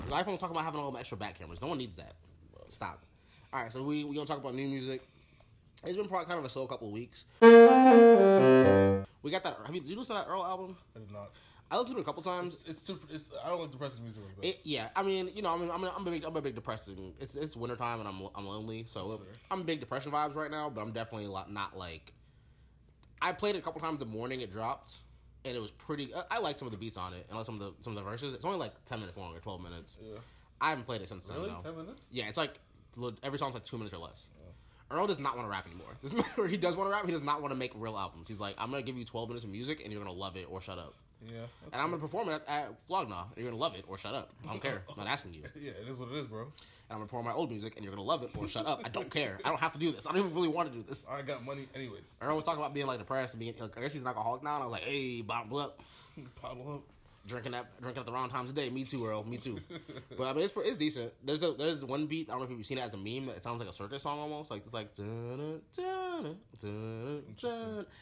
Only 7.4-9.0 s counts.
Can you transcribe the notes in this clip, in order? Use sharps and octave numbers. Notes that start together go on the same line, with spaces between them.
A#3
C4
C4
A#3
G3
C3
G2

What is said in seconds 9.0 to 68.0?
We got that. Have you, did you listen to that Earl album? I did not. I listened to it a couple times. It's, it's too. It's, I don't like depressing music like that. It, yeah, I mean, you know, I mean, I'm, I'm a big, I'm a big depressing. It's it's wintertime and I'm I'm lonely, so. I'm big depression vibes right now. But I'm definitely not like. I played it a couple times the morning it dropped, and it was pretty. I, I like some of the beats on it, and like some of the some of the verses. It's only like ten minutes long or twelve minutes. yeah. I haven't played it since Really? then. though. Ten minutes? Yeah, it's like every song's like two minutes or less. Earl does not want to rap anymore. This matter he does want to rap. He does not want to make real albums. He's like, I'm gonna give you 12 minutes of music and you're gonna love it or shut up. Yeah. And I'm gonna perform it at, at Flog Gnaw. And you're gonna love it or shut up. I don't care. I'm not asking you. Yeah, it is what it is, bro. And I'm gonna perform my old music and you're gonna love it or shut up. I don't care. I don't have to do this. I don't even really want to do this. I got money anyways. Earl was talking about being like depressed and being. Like, I guess he's an alcoholic now. And I was like, hey, bottle up. Bottle up. drinking at drinking at the wrong times of day. Me too, Earl. Me too. but I mean, it's it's decent. There's a there's one beat. I don't know if you've seen it as a meme. That it sounds like a circus song almost. Like it's like. dun-dun, dun-dun, dun.